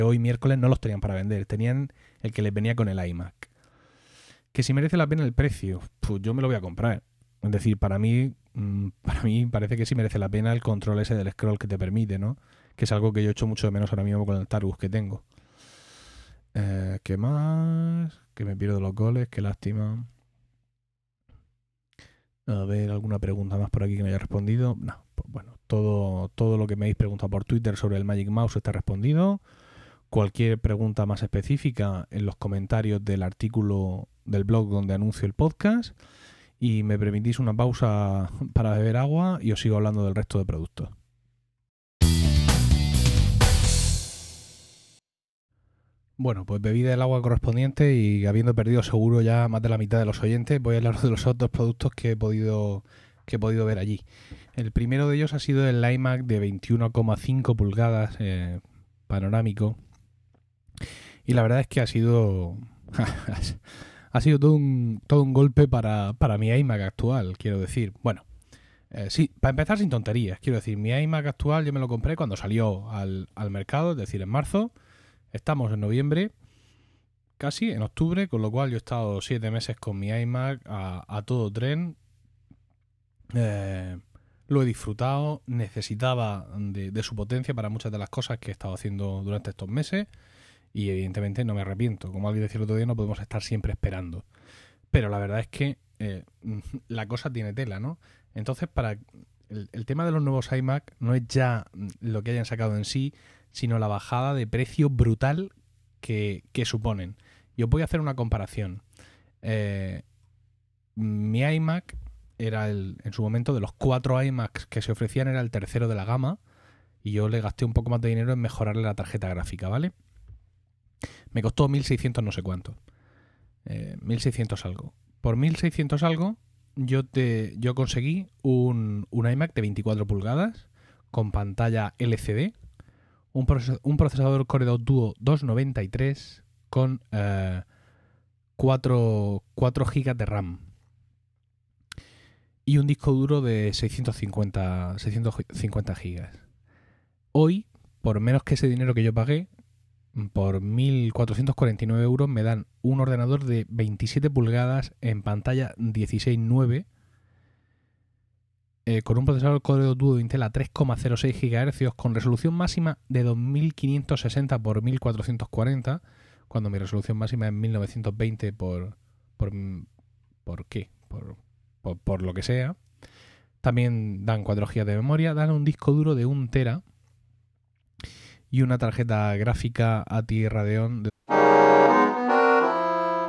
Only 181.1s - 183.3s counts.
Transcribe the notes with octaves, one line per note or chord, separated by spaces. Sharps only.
C#3 F#3 G3 A#3 C#4 D#4
F#3 G#3 B3 D#4
B3
C4 D4 F#4 A#4
F3 E4